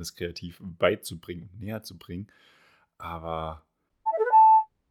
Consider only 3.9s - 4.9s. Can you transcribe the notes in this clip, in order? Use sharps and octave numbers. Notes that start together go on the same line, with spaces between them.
A5
E5
A4
B4
A5